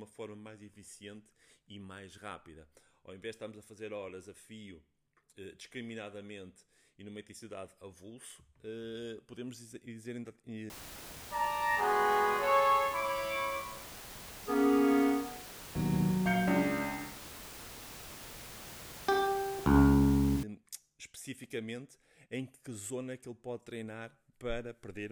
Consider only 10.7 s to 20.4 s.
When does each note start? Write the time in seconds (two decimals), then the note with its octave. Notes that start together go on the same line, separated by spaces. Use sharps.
11.33 D5 A5 A#5
11.78 G3 G#3 B3 F#4 G#4
12.40 G#4 A4 C#5
12.95 E4 C#5 B5 C6 D6
14.47 A#3 B3 C#4 G#4
15.75 D1 D#2 B2 F#3
16.26 A#1 F5 G6 C#7
16.47 C#2 D4
19.08 G4
19.66 C#2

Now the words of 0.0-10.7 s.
uma forma mais eficiente e mais rápida. Ao invés de estarmos a fazer horas a fio eh, discriminadamente e numa intensidade avulso, podemos dizer,